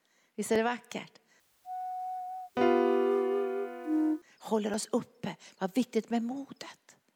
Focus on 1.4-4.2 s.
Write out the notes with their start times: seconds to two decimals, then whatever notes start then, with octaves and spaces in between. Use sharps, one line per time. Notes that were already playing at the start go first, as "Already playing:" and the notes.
1.66 F#5
2.57 B3 F4 G4
3.86 D#4